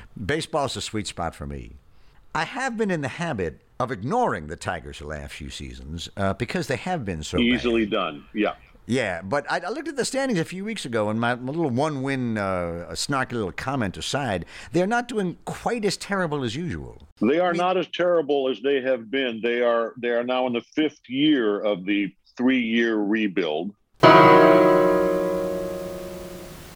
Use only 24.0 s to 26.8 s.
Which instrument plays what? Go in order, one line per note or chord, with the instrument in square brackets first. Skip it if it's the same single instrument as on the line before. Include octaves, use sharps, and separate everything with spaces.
[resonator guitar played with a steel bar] D#3 F3 F#3 E4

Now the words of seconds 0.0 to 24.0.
Baseball's a sweet spot for me. I have been in the habit of ignoring the Tigers the last few seasons uh, because they have been so easily bad. done. Yeah. Yeah, but I, I, looked at the standings a few weeks ago, and my, my little one-win, uh, snarky little comment aside, they're not doing quite as terrible as usual. They are I mean, not as terrible as they have been. They are they are now in the fifth year of the three-year rebuild,